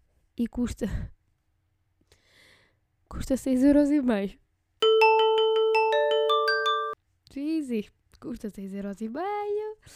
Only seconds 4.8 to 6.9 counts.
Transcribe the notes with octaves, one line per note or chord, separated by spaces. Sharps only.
A4
A5
A4
A4
A4
A5
D5
A4
D6
G6
D6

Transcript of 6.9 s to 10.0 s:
Easy. Custa 6,5€.